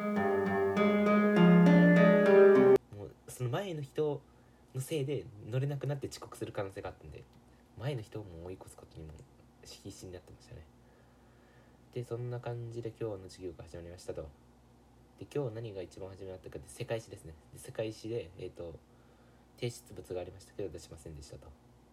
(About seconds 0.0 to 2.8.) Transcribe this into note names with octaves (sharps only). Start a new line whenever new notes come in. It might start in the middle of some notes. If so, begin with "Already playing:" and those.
Already playing: G#3
G2
G2
G#3
G#3
F3
D4
G#3
G3
C3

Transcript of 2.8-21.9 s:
もうその前の人のせいで乗れなくなって遅刻する可能性があったんで前の人をも追い越すことにも必死になってましたね。でそんな感じで今日の授業が始まりましたと。で今日何が一番初めだったかって世界史ですね。で世界史でえ、ー、と提出物がありましたけど出しませんでしたと。